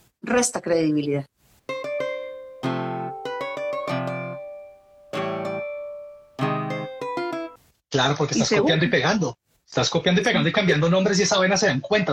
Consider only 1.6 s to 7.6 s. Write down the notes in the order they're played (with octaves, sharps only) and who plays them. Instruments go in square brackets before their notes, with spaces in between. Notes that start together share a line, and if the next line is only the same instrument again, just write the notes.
[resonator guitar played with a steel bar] C5
D5
C5
C3 F3 A3
B4
C#5
D5
C#5
C3 F3 D5
D5
A2 E3 G3 C#5
D5
C3 D#3 G#3
C5
B4
F4
E4